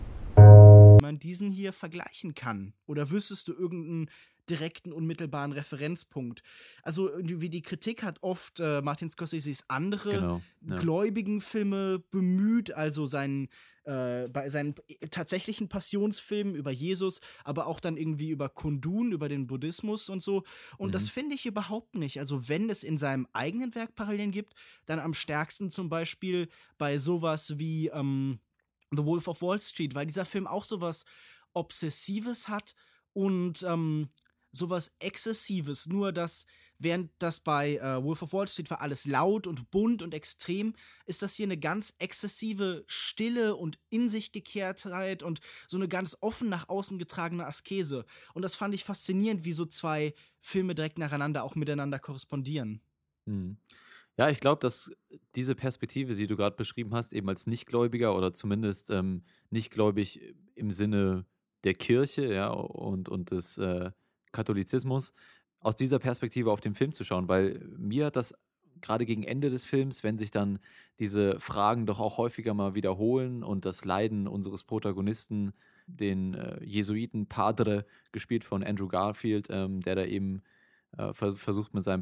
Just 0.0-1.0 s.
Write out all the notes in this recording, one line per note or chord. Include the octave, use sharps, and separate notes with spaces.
G#2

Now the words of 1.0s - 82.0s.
man diesen hier vergleichen kann. Oder wüsstest du irgendeinen direkten, unmittelbaren Referenzpunkt. Also wie die Kritik hat oft äh, Martin Scorseses andere genau, ja. gläubigen Filme bemüht, also seinen äh, bei seinen tatsächlichen Passionsfilmen über Jesus, aber auch dann irgendwie über Kundun, über den Buddhismus und so. Und mhm. das finde ich überhaupt nicht. Also wenn es in seinem eigenen Werk Parallelen gibt, dann am stärksten zum Beispiel bei sowas wie ähm, The Wolf of Wall Street, weil dieser Film auch sowas Obsessives hat und ähm, sowas Exzessives, nur dass während das bei äh, Wolf of Wall Street war alles laut und bunt und extrem, ist das hier eine ganz exzessive Stille und in sich Gekehrtheit und so eine ganz offen nach außen getragene Askese. Und das fand ich faszinierend, wie so zwei Filme direkt nacheinander auch miteinander korrespondieren. Mhm. Ja, ich glaube, dass diese Perspektive, die du gerade beschrieben hast, eben als Nichtgläubiger oder zumindest ähm, nichtgläubig im Sinne der Kirche, ja, und, und des äh, Katholizismus, aus dieser Perspektive auf den Film zu schauen, weil mir das gerade gegen Ende des Films, wenn sich dann diese Fragen doch auch häufiger mal wiederholen und das Leiden unseres Protagonisten, den äh, Jesuiten Padre, gespielt von Andrew Garfield, ähm, der da eben äh, vers versucht mit seinem